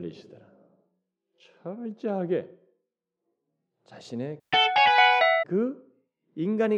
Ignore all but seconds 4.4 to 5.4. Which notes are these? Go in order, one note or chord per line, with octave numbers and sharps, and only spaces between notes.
A4 F#5
C#5 G#5
B4
F#5
E5